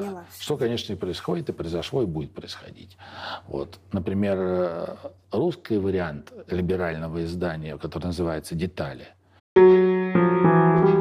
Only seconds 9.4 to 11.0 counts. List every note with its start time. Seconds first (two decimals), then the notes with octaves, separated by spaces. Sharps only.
9.56 F#3
10.15 F3
10.44 E3
10.74 F#3
10.82 G3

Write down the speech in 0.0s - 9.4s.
поняла. Что, конечно, и происходит, и произошло, и будет происходить. Вот. Например, э, русский вариант либерального издания, который называется «Детали»,